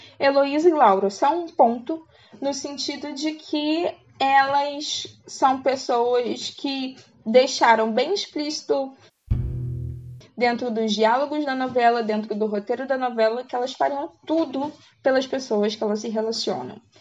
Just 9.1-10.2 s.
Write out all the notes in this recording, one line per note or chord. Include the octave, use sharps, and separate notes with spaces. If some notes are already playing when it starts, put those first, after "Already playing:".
E2 B2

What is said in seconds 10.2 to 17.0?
dentro dos diálogos da novela, dentro do roteiro da novela, que elas fariam tudo pelas pessoas que elas se relacionam.